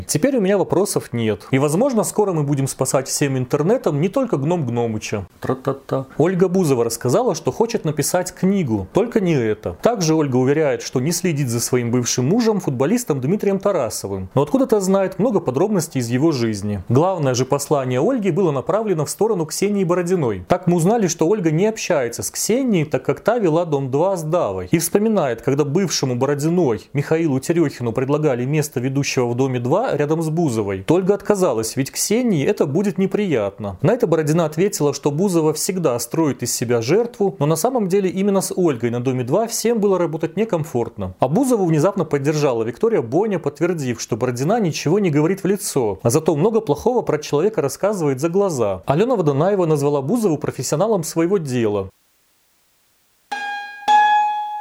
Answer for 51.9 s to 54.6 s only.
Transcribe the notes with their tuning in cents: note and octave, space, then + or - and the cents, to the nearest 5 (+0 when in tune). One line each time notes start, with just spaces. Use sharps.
G#5 -30
G#5 +20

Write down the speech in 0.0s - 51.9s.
Теперь у меня вопросов нет. И возможно скоро мы будем спасать всем интернетом не только Гном Гномыча. Тра-та-та. Ольга Бузова рассказала, что хочет написать книгу, только не это. Также Ольга уверяет, что не следит за своим бывшим мужем, футболистом Дмитрием Тарасовым. Но откуда-то знает много подробностей из его жизни. Главное же послание Ольги было направлено в сторону Ксении Бородиной. Так мы узнали, что Ольга не общается с Ксенией, так как та вела Дом 2 с Давой. И вспоминает, когда бывшему Бородину Ильиной Михаилу Терехину предлагали место ведущего в Доме 2 рядом с Бузовой. Только отказалась, ведь Ксении это будет неприятно. На это Бородина ответила, что Бузова всегда строит из себя жертву, но на самом деле именно с Ольгой на Доме 2 всем было работать некомфортно. А Бузову внезапно поддержала Виктория Боня, подтвердив, что Бородина ничего не говорит в лицо, а зато много плохого про человека рассказывает за глаза. Алена Водонаева назвала Бузову профессионалом своего дела.